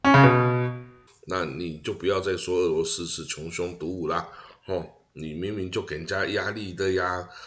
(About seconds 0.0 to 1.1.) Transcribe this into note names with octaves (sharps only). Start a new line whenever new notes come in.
C#4
C#3
B2